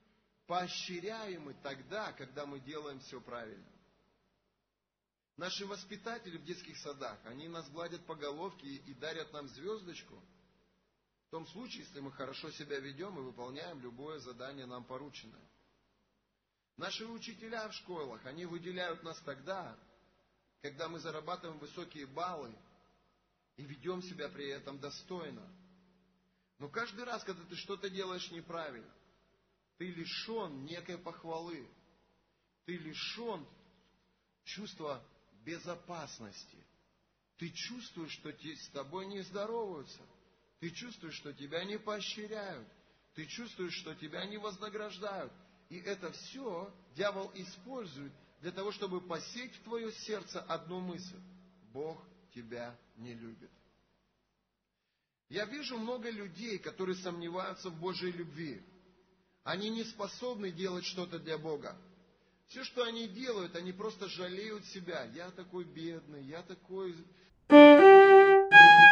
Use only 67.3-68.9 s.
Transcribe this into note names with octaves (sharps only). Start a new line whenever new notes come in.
D4
G4
G#5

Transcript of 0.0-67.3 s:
поощряемы тогда, когда мы делаем все правильно. Наши воспитатели в детских садах, они нас гладят по головке и дарят нам звездочку– в том случае, если мы хорошо себя ведем и выполняем любое задание нам порученное. Наши учителя в школах, они выделяют нас тогда, когда мы зарабатываем высокие баллы и ведем себя при этом достойно. Но каждый раз, когда ты что-то делаешь неправильно, ты лишен некой похвалы, ты лишен чувства безопасности. Ты чувствуешь, что с тобой не здороваются– ты чувствуешь, что тебя не поощряют. Ты чувствуешь, что тебя не вознаграждают. И это все дьявол использует для того, чтобы посеять в твое сердце одну мысль. Бог тебя не любит. Я вижу много людей, которые сомневаются в Божьей любви. Они не способны делать что-то для Бога. Все, что они делают, они просто жалеют себя. Я такой бедный, я такой